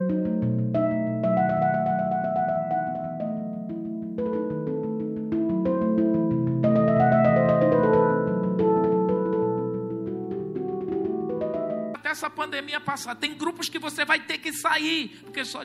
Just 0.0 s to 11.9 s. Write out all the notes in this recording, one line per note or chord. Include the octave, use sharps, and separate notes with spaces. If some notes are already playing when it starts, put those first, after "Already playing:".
Already playing: F#3 C5
D#4
A3
B2
B2
D#4 E5
A3
B2
F#3 E5
D#3 F#5
E5
D#3 F#5
A3 E5
F#3 F#5
E5
D#3
F#5
B3 E5
E3 F#5
E5
E3
D#4 F#5
B3
E5
E3
A3 D#5
F#3
F#3
E4
A3
F#3
A3 B4
A4
D#4 B4
D#3
C4 A4
A3
D#4
A3
E4
F#3
C4 C5
A3
E4
E3
C3
C3
A3 D#5
D#5
E3
E5
C3 F#5
A3 E5
D#5
E3
C5
E3 D#5
D#4 C5
B4
A3 A4
E3 B4
C4
F#3
F#3
E4 A4
C4
A4
F#3
G3 B4
E4
A4
B2
C4
G3
E4
G3 F#4
E4
G4
D#3
C4 F#4
G4
G3
F#4
E4 G4
A3 F#4
E3
B4
E3 D#5
D#4 E5
A3 D#5